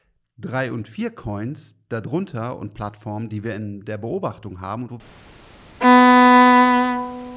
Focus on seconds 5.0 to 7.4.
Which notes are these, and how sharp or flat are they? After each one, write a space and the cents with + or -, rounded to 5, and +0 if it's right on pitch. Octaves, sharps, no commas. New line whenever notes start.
B3 +15